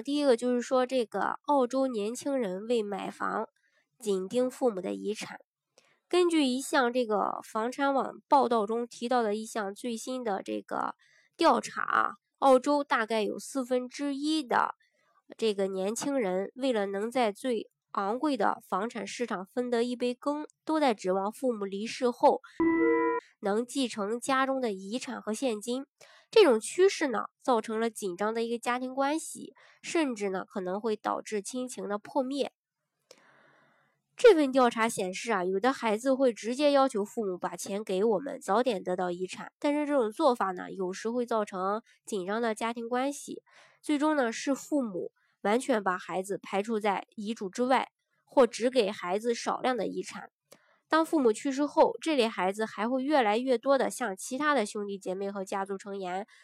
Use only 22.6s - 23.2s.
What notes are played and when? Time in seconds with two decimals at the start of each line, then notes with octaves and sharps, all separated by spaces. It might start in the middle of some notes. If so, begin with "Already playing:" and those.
Already playing: E4
22.77 A#4